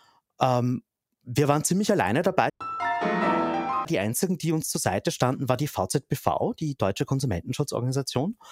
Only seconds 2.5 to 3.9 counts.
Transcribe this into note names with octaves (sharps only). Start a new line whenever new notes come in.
E6
F5 A#5 A6
F3 F#3 G#3 A3 D#4
E2 E3 D5 E5 A#5 E6
G5
C6 D#6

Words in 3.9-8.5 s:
Die einzigen, die uns zur Seite standen, war die VZBV, die Deutsche Konsumentenschutzorganisation.